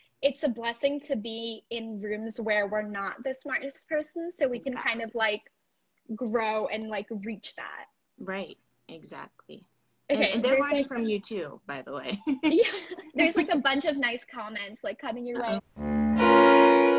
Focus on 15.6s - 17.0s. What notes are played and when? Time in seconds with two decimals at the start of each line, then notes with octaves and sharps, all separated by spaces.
15.78 D2
16.17 C#4 F4 A#4 B4